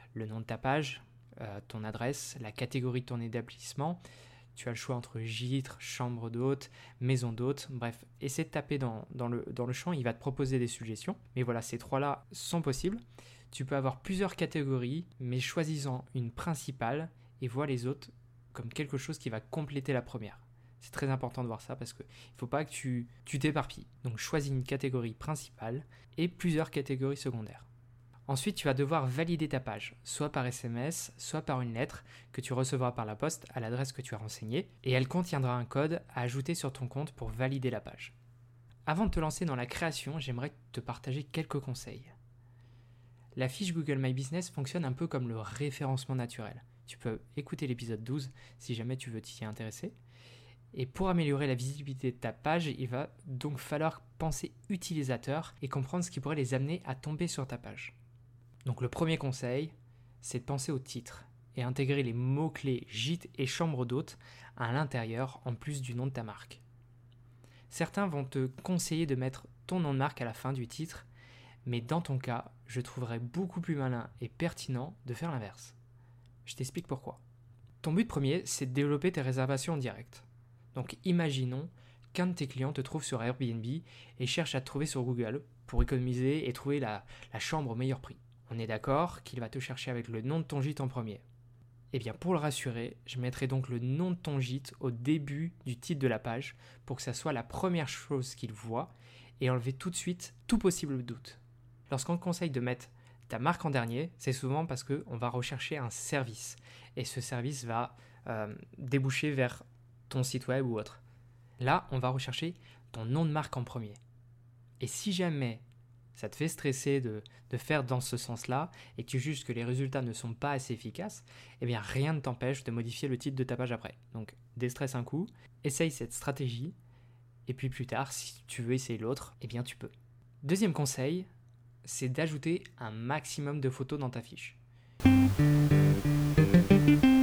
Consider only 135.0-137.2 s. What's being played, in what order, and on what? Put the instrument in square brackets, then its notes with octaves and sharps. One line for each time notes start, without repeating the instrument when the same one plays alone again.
[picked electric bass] G2 C4
D3
G2 D3
D3
G2 D#3
F3
D3 G3
D4
C4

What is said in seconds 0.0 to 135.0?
le nom de ta page, euh, ton adresse, la catégorie de ton établissement. Tu as le choix entre gîte, chambre d'hôte, maison d'hôte, bref, essaie de taper dans, le, dans le champ, il va te proposer des suggestions. Mais voilà, ces trois-là sont possibles. Tu peux avoir plusieurs catégories, mais choisissant une principale et vois les autres comme quelque chose qui va compléter la première. C'est très important de voir ça parce qu'il ne faut pas que tu t'éparpilles. Donc choisis une catégorie principale et plusieurs catégories secondaires. Ensuite, tu vas devoir valider ta page, soit par SMS, soit par une lettre que tu recevras par la poste à l'adresse que tu as renseignée, et elle contiendra un code à ajouter sur ton compte pour valider la page. Avant de te lancer dans la création, j'aimerais te partager quelques conseils. La fiche Google My Business fonctionne un peu comme le référencement naturel. Tu peux écouter l'épisode 12 si jamais tu veux t'y intéresser. Et pour améliorer la visibilité de ta page, il va donc falloir penser utilisateur et comprendre ce qui pourrait les amener à tomber sur ta page. Donc le premier conseil, c'est de penser au titre et intégrer les mots-clés gîte et chambre d'hôte à l'intérieur en plus du nom de ta marque. Certains vont te conseiller de mettre ton nom de marque à la fin du titre, Mais dans ton cas, je trouverais beaucoup plus malin et pertinent de faire l'inverse. Je t'explique pourquoi. Ton but premier, c'est de développer tes réservations en direct. Donc imaginons qu'un de tes clients te trouve sur Airbnb et cherche à te trouver sur Google pour économiser et trouver la, chambre au meilleur prix. On est d'accord qu'il va te chercher avec le nom de ton gîte en premier. Eh bien, pour le rassurer, je mettrai donc le nom de ton gîte au début du titre de la page pour que ça soit la première chose qu'il voit et enlever tout de suite tout possible doute. Lorsqu'on te conseille de mettre ta marque en dernier, c'est souvent parce qu'on va rechercher un service et ce service va euh, déboucher vers ton site web ou autre. Là, on va rechercher ton nom de marque en premier. Et si jamais ça te fait stresser de, faire dans ce sens-là et que tu juges que les résultats ne sont pas assez efficaces, eh bien rien ne t'empêche de modifier le titre de ta page après. Donc déstresse un coup, essaye cette stratégie, et puis plus tard, si tu veux essayer l'autre, eh bien tu peux. Deuxième conseil, c'est d'ajouter un maximum de photos dans ta fiche.